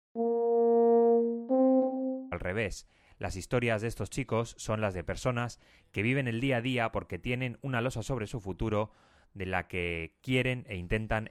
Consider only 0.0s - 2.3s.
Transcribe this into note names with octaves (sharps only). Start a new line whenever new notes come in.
A#3
C4
C4